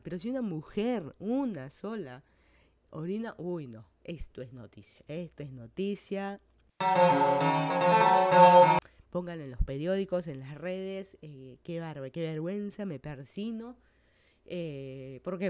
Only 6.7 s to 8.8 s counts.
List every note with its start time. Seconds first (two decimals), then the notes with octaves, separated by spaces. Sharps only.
6.80 F#3
6.95 F3
7.10 C#3
7.41 D#3
7.70 F3
7.81 F3
7.91 A3
8.00 F#3
8.31 F3
8.62 D#3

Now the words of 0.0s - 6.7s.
Pero si una mujer, una sola, orina, uy, no, esto es noticia. Esto es noticia.